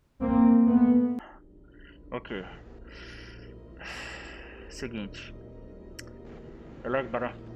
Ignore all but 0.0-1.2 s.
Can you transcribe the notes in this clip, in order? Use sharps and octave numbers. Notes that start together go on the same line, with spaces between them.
A#3 C4
A3 B3